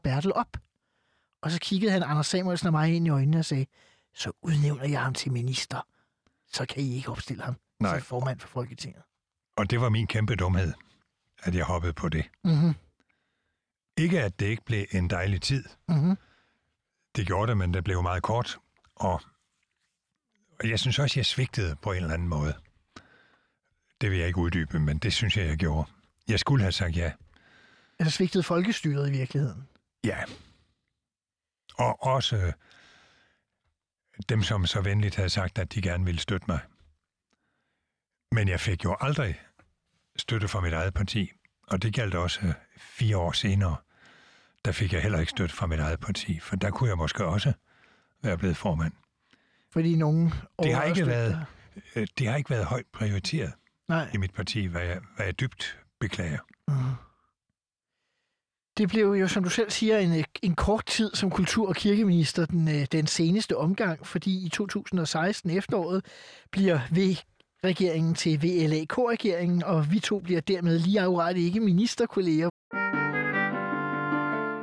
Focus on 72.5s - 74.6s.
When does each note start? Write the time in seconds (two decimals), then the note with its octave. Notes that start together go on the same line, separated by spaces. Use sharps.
72.73 G3 A#4
72.93 D3 A#4
73.13 B3 G#4
73.23 G#4
73.32 G3 G4
73.53 G3 F4
73.72 D3
73.93 D3
74.12 D4
74.32 A3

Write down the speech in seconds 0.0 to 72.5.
Bertel op. Og så kiggede han Anders Samuelsen og mig ind i øjnene og sagde, så udnævner jeg ham til minister. Så kan I ikke opstille ham Nej. til formand for Folketinget. Og det var min kæmpe dumhed, at jeg hoppede på det. Mhm. Ikke at det ikke blev en dejlig tid. Mhm. Det gjorde det, men det blev meget kort. Og og jeg synes også, jeg svigtede på en eller anden måde. Det vil jeg ikke uddybe, men det synes jeg, jeg gjorde. Jeg skulle have sagt ja. Altså svigtede folkestyret i virkeligheden. Ja. Og også øh, dem, som så venligt havde sagt, at de gerne ville støtte mig. Men jeg fik jo aldrig støtte fra mit eget parti, og det galt også øh, fire år senere. Der fik jeg heller ikke støtte fra mit eget parti, for der kunne jeg måske også være blevet formand. Fordi nogen Det har ikke været, øh, det har ikke været højt prioriteret Nej, i mit parti, hvad jeg, hvad jeg dybt beklager. det blev jo, som du selv siger, en, en kort tid som kultur- og kirkeminister den, øh, den seneste omgang, fordi i 2016 efteråret bliver regeringen til VLAK-regeringen, og vi to bliver dermed lige akkurat ikke ministerkolleger,